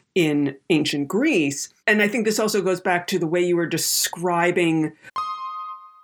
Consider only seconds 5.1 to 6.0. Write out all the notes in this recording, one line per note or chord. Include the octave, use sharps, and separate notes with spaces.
C6 D#6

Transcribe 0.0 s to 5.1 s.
in ancient Greece. And I think this also goes back to the way you were describing